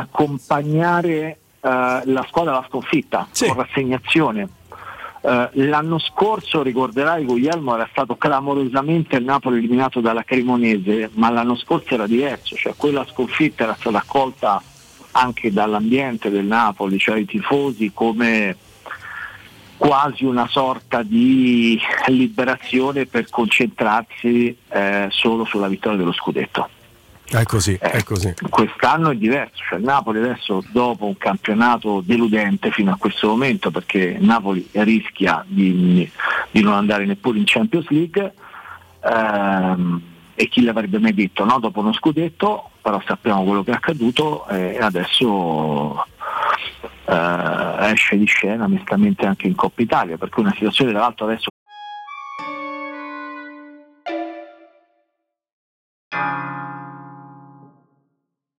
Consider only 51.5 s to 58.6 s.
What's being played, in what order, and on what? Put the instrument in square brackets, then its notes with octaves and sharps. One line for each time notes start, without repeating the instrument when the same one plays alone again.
[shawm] G#5
[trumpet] C#6 [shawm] D6
[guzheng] D4 [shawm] C#5
[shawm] B4 [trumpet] C6
[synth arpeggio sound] E4 D5 F5
[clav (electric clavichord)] C#3 F3 D4 G#5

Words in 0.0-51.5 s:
accompagnare uh, la squadra alla sconfitta sì. con rassegnazione. Uh, l'anno scorso, ricorderai Guglielmo, era stato clamorosamente il Napoli eliminato dalla Cremonese, ma l'anno scorso era diverso, cioè quella sconfitta era stata accolta anche dall'ambiente del Napoli, cioè i tifosi come quasi una sorta di liberazione per concentrarsi eh, solo sulla vittoria dello scudetto. È così, eh, è così. Quest'anno è diverso, cioè Napoli adesso dopo un campionato deludente fino a questo momento perché Napoli rischia di, di non andare neppure in Champions League ehm, e chi l'avrebbe mai detto no? dopo uno scudetto, però sappiamo quello che è accaduto e adesso eh, esce di scena onestamente anche in Coppa Italia, perché una situazione tra l'altro adesso